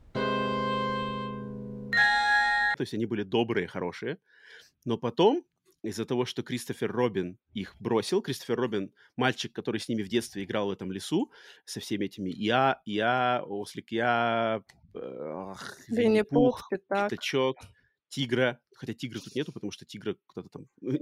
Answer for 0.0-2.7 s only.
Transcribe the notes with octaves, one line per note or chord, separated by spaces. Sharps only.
C3 G#3 B4 C5
F5 G#5 G#6 A#6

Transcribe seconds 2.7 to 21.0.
то есть они были добрые, хорошие. Но потом, из-за того, что Кристофер Робин их бросил, Кристофер Робин, мальчик, который с ними в детстве играл в этом лесу, со всеми этими я, я, ослик, я, ах, Винни-Пух, Пятак. Пятачок, Тигра. Хотя тигра тут нету, потому что тигра кто-то там...